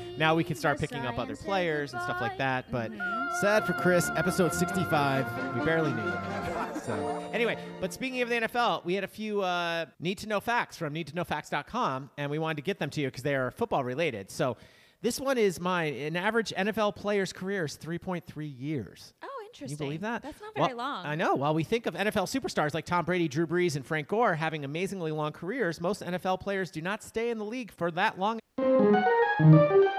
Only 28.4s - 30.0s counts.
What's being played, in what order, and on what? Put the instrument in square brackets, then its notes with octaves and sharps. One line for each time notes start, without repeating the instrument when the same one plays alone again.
[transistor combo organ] C4
G#3
F#5
A#4
G#5
D#3
D5
G4
G5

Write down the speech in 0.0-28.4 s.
now we can start picking up other players and stuff like that. But sad for Chris, episode 65. We barely knew him. So anyway, but speaking of the NFL, we had a few uh, need to know facts from needtoknowfacts.com, and we wanted to get them to you because they are football related. So this one is mine. An average NFL player's career is 3.3 years. Oh, Can you believe that? That's not very Well, long. I know. While we think of NFL superstars like Tom Brady, Drew Brees, and Frank Gore having amazingly long careers, most NFL players do not stay in the league for that long